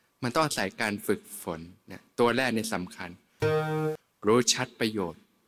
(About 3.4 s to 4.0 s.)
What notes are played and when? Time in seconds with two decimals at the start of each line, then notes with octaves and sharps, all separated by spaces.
3.42 D#3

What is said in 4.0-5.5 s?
รู้ชัดประโยชน์